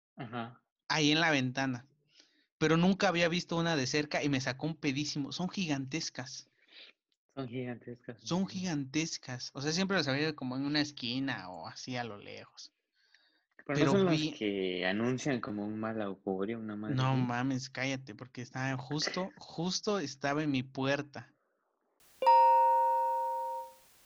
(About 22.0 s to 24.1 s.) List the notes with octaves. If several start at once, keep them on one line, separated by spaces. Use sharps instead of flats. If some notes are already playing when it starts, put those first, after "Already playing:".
C5 A#5